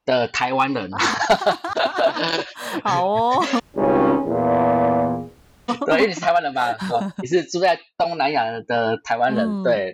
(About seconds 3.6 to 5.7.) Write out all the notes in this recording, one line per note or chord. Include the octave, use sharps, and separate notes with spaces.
G#1 C#2 G3 C#4
E2 A#2